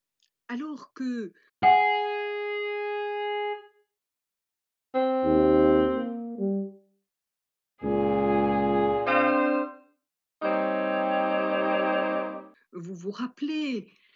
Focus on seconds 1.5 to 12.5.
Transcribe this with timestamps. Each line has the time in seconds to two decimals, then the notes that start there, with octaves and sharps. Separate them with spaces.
1.63 G#4 F#5
4.95 C4
5.24 D#2
5.95 A#3
6.38 G3
7.83 C#2 A#2 G#4
9.07 C4 D4 C5 D5
10.42 G3 A#3 C4 D#4 G4 C#5